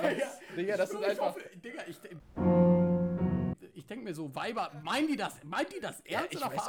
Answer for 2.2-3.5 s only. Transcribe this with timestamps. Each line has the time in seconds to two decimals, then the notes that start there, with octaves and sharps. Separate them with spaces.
2.37 F#2 D#3 F3 F#3 A#3
3.17 F#1 E2 B2 F#3